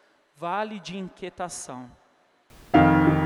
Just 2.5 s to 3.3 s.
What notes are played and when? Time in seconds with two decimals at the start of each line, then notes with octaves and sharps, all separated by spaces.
2.74 F1 F2 D#3 F5
3.07 D#3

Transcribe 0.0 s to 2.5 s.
vale de inquietação.